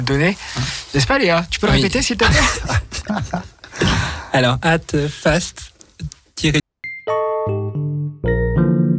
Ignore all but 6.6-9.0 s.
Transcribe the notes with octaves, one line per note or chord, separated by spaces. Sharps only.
C7
A4 D#5 A5 C#6
G#2 G4
D3
A#1 A#4 A#6
D3 E3 F3 A#3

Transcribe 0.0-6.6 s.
le donner. N'est-ce pas, Léa? Tu peux le Oui. répéter, s'il te plaît? Alors at fast tiré